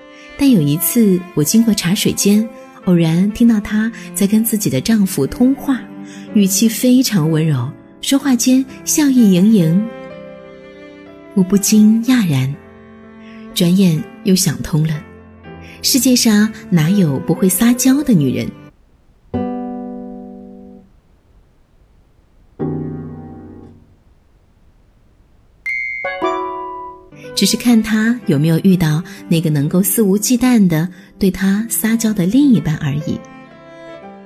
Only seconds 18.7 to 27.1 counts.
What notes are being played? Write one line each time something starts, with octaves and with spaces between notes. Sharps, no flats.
G3 B3
F#1 D#3 B3 C#4 F#4 G4
C7 C#7
C#5 F#5
E4 F#4 B5 D6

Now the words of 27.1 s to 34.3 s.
只是看她有没有遇到那个能够肆无忌惮的对她撒娇的另一半而已。